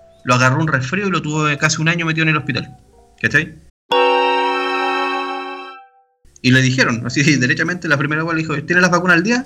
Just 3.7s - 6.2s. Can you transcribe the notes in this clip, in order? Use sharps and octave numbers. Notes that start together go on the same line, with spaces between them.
C#4 F#4 B4 G5 A#5 E6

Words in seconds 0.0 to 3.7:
lo agarró un resfrío y lo tuvo casi un año metido en el hospital. ¿Cachai?